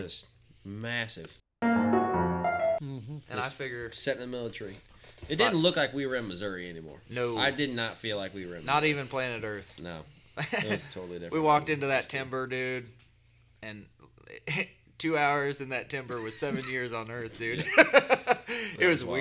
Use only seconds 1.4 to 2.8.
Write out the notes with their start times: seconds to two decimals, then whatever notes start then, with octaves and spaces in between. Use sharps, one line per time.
1.62 A#3
1.76 G#2
1.93 F#4
2.14 F2
2.44 F5
2.59 E5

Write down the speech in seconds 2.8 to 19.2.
Mm-hmm. and I figure Set in the middle of the tree. It didn't look like we were in Missouri anymore. no, I did not feel like we were in not even planet Earth. No. It was totally different. we walked into that timber, dude, and two hours in that timber was seven years on Earth, dude. it was wild.